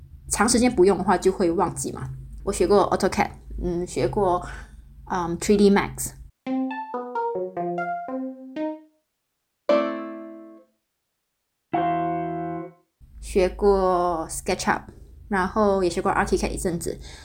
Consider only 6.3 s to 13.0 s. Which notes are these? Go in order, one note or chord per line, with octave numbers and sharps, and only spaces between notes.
C4
A5
B3
A#4
F#3
F3
F5
C4
D#4
A3 C4 E4 D5
E2 E4 F#4 C5 F5